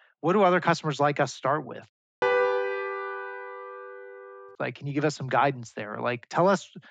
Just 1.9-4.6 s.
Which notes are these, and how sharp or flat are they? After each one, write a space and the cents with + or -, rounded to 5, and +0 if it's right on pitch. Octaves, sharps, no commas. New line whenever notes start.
G4 +0 B4 +0 A5 -35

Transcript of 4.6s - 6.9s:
Like, can you give us some guidance there? Like, tell us,